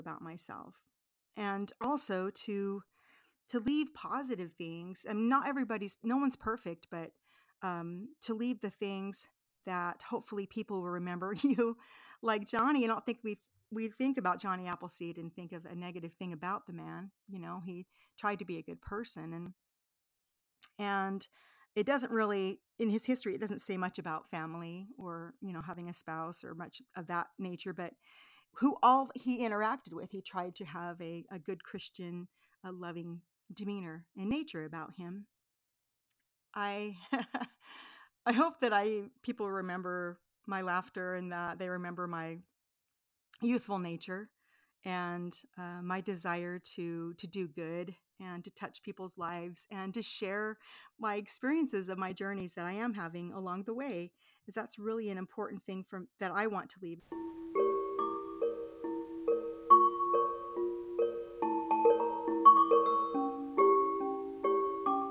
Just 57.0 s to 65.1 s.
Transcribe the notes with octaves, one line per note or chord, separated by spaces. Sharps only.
E4
G4 A#4 C#5
E4 D6
A#4 C#5
E4
A#4 C#5
F4 C#6
A#4 C#5
F4
A#4 C#5
E4 A5
A5
A#4
C#5
A#5
E4
C#6
D6
A#4 C#5
E6
C#4
E4 G4 C#5
C#4
E4 G4 C#5
C#4 D6